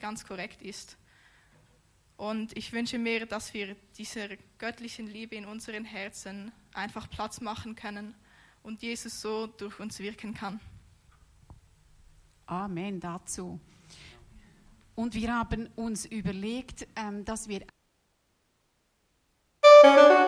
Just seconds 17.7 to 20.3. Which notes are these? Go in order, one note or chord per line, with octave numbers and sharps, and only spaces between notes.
D5
C#4
D4
F#4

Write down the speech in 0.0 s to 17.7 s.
ganz korrekt ist. Und ich wünsche mir, dass wir dieser göttlichen Liebe in unseren Herzen einfach Platz machen können und Jesus so durch uns wirken kann. Amen dazu. Und wir haben uns überlegt, ähm, dass wir